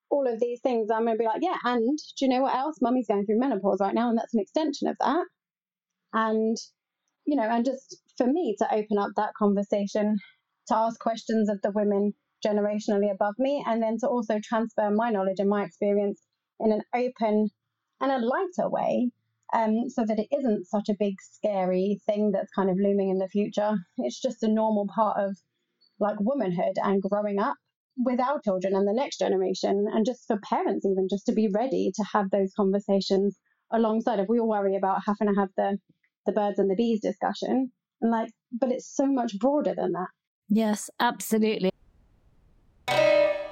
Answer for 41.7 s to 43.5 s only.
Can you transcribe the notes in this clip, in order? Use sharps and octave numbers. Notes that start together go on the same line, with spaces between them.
G3 B3 D#4 E4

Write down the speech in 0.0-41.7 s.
all of these things, I'm going to be like, yeah, and do you know what else? Mummy's going through menopause right now, and that's an extension of that. And, you know, and just for me to open up that conversation, to ask questions of the women generationally above me, and then to also transfer my knowledge and my experience in an open and a lighter way um, so that it isn't such a big, scary thing that's kind of looming in the future. It's just a normal part of like womanhood and growing up with our children and the next generation, and just for parents, even just to be ready to have those conversations alongside. If we all worry about having to have the the birds and the bees discussion, and like, but it's so much broader than that. Yes, absolutely.